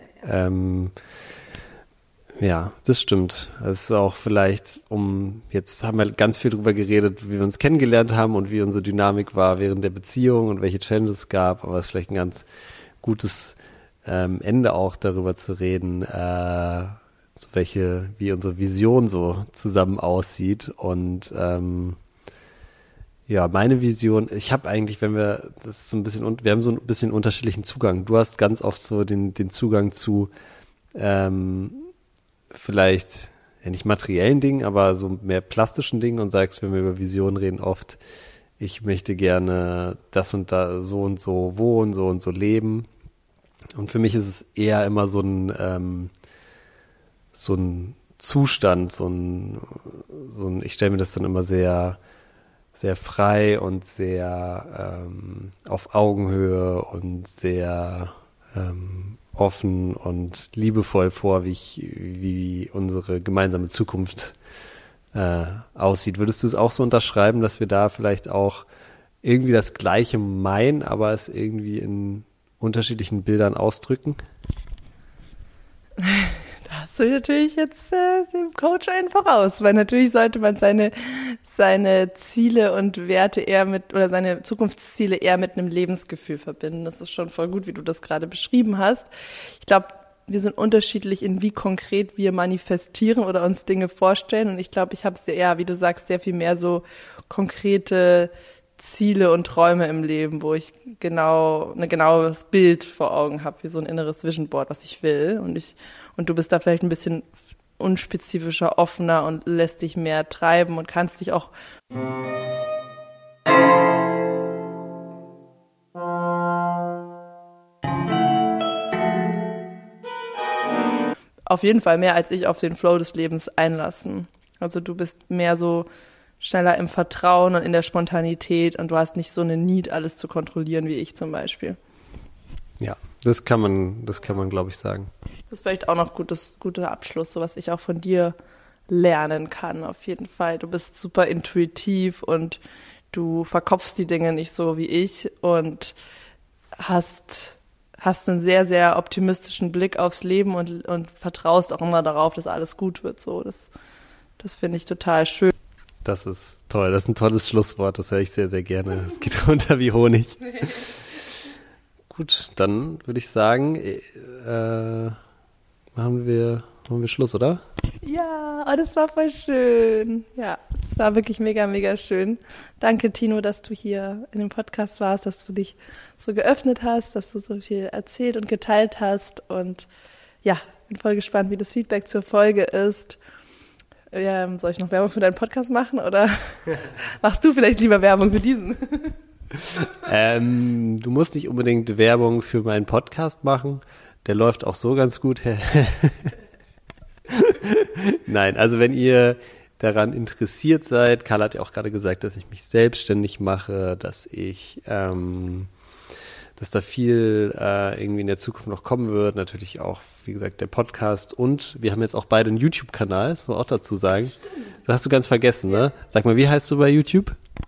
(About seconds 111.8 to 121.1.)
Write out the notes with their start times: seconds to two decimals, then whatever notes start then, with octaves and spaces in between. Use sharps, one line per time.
111.92 C3
112.27 D#5
113.46 C3 F3 C#4 E4 A4 C5
115.96 F3
117.84 C#3 F3
118.08 A3 E4 F#5
118.61 E5
118.93 F3 G#3 A3 F#4
120.05 A#4 B4
120.37 F#4 A4 B4 D#5 G5 G#5
120.66 D3 F#3 A#3 B3 D4 D#4